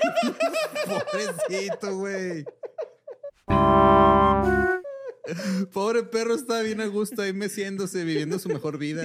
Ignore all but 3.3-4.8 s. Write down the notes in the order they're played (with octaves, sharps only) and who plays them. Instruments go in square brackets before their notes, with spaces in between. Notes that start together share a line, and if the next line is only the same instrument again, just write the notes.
[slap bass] C#2 G2 [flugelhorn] G3 [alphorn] E4 [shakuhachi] C6
[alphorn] F4 [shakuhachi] F#4